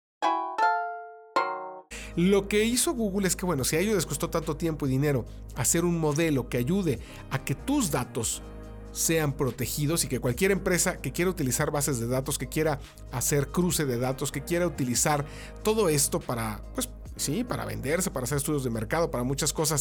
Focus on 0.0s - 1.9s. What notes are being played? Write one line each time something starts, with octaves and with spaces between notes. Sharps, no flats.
E4 F#4 G5 G#5
A4 F5
D#3 F#3 A#4 C6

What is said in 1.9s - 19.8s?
Lo que hizo Google es que, bueno, si a ellos les costó tanto tiempo y dinero hacer un modelo que ayude a que tus datos sean protegidos y que cualquier empresa que quiera utilizar bases de datos, que quiera hacer cruce de datos, que quiera utilizar todo esto para, pues, sí, para venderse, para hacer estudios de mercado, para muchas cosas